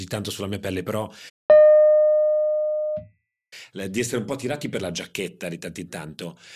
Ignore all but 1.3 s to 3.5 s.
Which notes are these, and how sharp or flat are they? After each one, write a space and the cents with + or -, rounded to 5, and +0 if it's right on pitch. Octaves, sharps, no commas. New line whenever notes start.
D#5 -35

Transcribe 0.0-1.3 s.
tanto sulla mia pelle, però